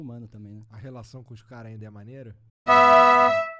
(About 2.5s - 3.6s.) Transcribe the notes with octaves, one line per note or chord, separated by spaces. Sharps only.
B3 E5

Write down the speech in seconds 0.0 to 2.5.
humano também, né? A relação com os caras ainda é maneira?